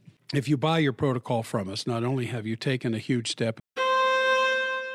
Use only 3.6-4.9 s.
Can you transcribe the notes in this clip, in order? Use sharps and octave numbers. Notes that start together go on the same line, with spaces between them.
C5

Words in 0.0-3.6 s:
if you buy your protocol from us, not only have you taken a huge step